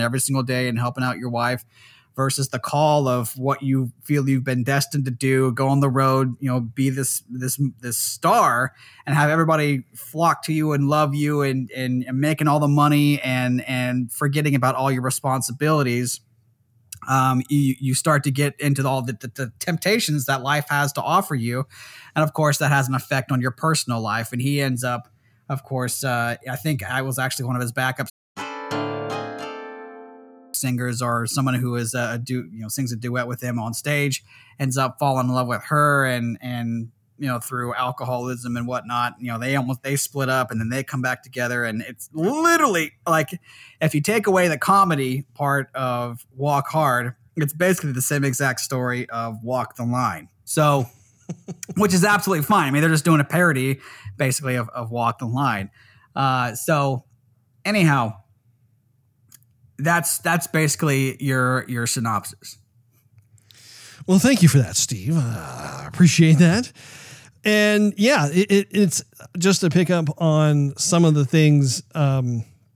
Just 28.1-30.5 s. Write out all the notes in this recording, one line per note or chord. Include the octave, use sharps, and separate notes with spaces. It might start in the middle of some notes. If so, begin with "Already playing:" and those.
C#4 A4 B4 C5 D5
A2 D3 A#3 F4
C4 G#4 D#5 G#5
A4 D5 F5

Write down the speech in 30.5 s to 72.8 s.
singers or someone who is a, du- you know sings a duet with him on stage. Ends up falling in love with her, and and you know through alcoholism and whatnot. You know they almost they split up, and then they come back together, and it's literally like if you take away the comedy part of Walk Hard, it's basically the same exact story of Walk the Line. So, which is absolutely fine. I mean, they're just doing a parody, basically, of, of Walk the Line. Uh, so, anyhow, that's that's basically your your synopsis. Well, thank you for that, Steve. I uh, appreciate that. And yeah, it, it, it's just to pick up on some of the things um,